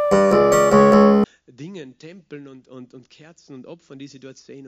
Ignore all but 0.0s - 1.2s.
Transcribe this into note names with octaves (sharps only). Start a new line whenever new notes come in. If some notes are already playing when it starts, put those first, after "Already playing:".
Already playing: D5
G2
C#2
C#4
C#2 C#5
C#2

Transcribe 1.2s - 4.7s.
Dingen, Tempeln und, und, und Kerzen und Opfern, die sie dort sehen.